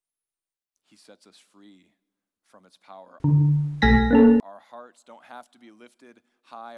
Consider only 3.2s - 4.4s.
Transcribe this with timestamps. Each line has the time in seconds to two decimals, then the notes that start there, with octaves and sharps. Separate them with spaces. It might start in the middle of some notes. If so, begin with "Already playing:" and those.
3.24 D3
3.82 B1 A3 G#5 A#6 B6
4.11 A#3 C#4 A4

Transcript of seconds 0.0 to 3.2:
He sets us free from its power.